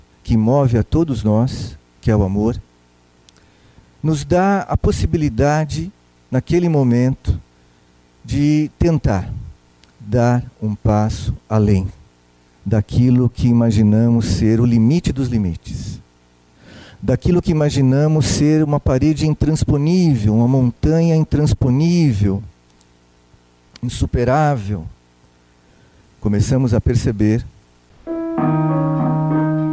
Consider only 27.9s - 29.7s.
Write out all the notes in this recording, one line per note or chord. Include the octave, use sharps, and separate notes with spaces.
E4
D#3
C#4
D#3
D#4